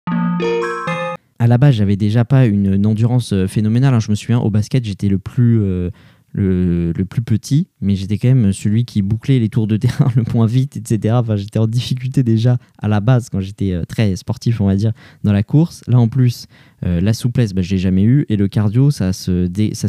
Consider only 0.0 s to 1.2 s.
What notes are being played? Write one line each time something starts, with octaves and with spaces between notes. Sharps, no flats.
F3 A#3
F4 A#4 A#5
C6 C#6 E6 G6 G#6
E3 C5 D#6 A6 C7 D#7